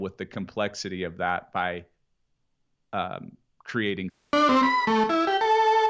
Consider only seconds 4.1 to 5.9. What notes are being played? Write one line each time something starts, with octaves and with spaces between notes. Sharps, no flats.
D4
C4
B5
A3
E4
G4
A4